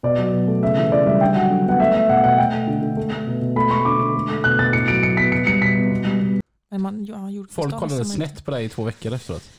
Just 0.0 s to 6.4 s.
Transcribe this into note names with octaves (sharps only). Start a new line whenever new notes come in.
B2 D5
F#3
B2
A3
C#3 E5
E3
C#3 D5
G3 E5
D3 G5
F#3 F#5
D3
B3 F#5
A3 E5
A3 E5
B2 F#5
B2 F#5
A3 G5
A3
D3
D3
A3
A3
B2
B2
A3 B5
A3 C#6
D3 D6
D3
A3
A3
B2 F#6
B2 A6
A2 C#7
F#3 D7
A2 C#7
B3 B6
B2 C#7
G3 C#7
B2 B6
B3
B2
G3
B2